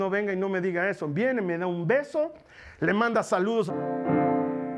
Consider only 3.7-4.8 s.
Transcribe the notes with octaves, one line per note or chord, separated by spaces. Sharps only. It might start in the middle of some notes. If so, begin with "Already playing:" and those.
Already playing: D3 F3 C4 F4
D3 F3 C4 F4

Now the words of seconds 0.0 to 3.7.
no venga y no me diga eso. Viene, me da un beso, le manda saludos